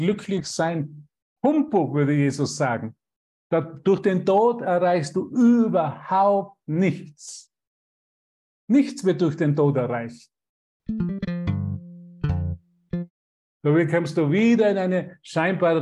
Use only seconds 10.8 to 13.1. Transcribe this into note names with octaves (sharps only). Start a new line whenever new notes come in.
A3
F3
G3
G3
F3
G2 D3
D3
F2
F3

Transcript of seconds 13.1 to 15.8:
So bekommst du wieder in eine scheinbare